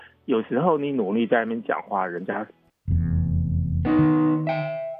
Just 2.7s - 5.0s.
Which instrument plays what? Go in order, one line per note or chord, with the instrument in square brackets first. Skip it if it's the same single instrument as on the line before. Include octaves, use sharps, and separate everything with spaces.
[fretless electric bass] F1 E2
[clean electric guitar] B3 D#4
[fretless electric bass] D#3
[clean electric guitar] E5 G5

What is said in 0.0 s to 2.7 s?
有时候你努力在那边讲话，人家